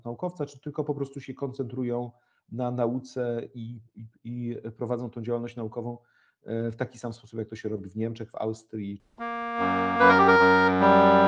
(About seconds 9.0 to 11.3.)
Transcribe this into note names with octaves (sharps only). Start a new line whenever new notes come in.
A#3
F#2
F#2 B4
A#4
G4
A#4
F#2
G3